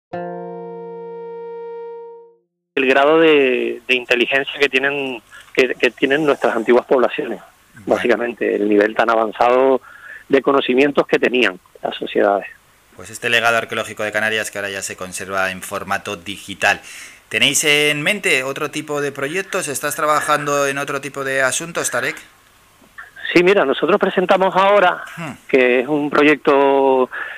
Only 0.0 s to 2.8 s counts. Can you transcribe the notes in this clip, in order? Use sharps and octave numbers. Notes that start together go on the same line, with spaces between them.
F3 A#4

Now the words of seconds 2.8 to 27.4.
el grado de, inteligencia que tienen que, tienen nuestras antiguas poblaciones, básicamente, el nivel tan avanzado de conocimientos que tenían las sociedades. Pues este legado arqueológico de Canarias que ahora ya se conserva en formato digital. ¿Tenéis en mente otro tipo de proyectos? ¿Estás trabajando en otro tipo de asuntos, Tarek? Sí, mira, nosotros presentamos ahora, hmm. que es un proyecto